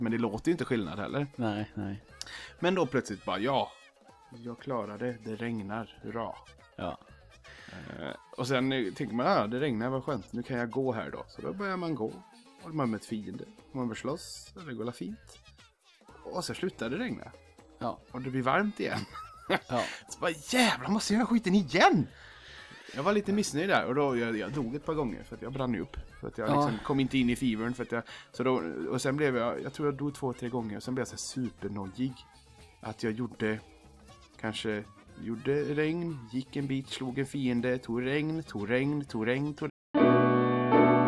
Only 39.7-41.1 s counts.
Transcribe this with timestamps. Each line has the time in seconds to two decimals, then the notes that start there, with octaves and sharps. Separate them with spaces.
39.94 B2 A3 D4
40.72 B2 A3 D4 A4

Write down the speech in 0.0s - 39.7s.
Men det låter ju inte skillnad heller. Nej, nej. Men då plötsligt bara ja. Jag klarade det, det regnar, hurra. Ja. Eh, och sen tänker man, ja det regnar, vad skönt, nu kan jag gå här då. Så då börjar man gå. Och man möter fiender. Man börjar slåss, det går fint. Och så slutar det regna. Ja. Och det blir varmt igen. Ja. Så bara jävlar måste jag göra skiten igen! Jag var lite missnöjd där och då jag, jag dog ett par gånger för att jag brann upp. För att jag Ja. liksom kom inte in i fevern för att jag... Så då, och sen blev jag, jag tror jag dog två, tre gånger och sen blev jag så supernojig. Att jag gjorde, kanske, gjorde regn, gick en bit, slog en fiende, tog regn, tog regn, tog regn, tog